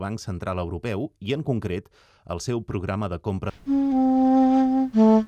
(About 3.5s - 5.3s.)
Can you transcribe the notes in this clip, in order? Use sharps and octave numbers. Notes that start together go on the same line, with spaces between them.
C#4
C4
A3